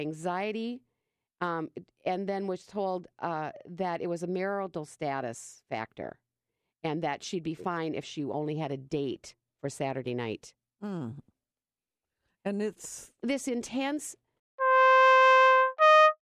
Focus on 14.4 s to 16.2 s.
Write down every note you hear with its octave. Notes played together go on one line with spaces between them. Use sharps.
C5
D#5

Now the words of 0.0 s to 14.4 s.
anxiety, um, and then was told uh, that it was a marital status factor, and that she'd be fine if she only had a date for Saturday night. Mm. And it's This intense